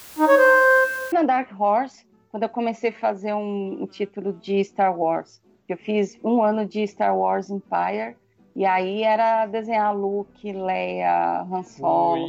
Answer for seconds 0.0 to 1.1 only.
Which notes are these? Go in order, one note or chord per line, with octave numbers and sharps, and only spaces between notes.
D#4
C#5
C5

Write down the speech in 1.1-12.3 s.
na Dark Horse, quando eu comecei a fazer um, um título de Star Wars. Eu fiz um ano de Star Wars Empire e aí era desenhar Luke, Leia, Han Solo,